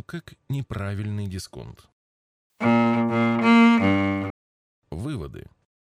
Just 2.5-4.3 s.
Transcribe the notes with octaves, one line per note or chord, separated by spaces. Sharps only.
A#2
A#2
A#3
G2